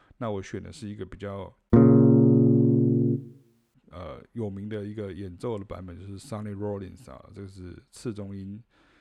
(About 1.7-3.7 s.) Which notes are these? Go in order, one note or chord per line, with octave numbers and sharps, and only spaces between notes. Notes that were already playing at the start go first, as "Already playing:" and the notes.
A#2 C#3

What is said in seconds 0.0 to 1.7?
那我选的是一个比较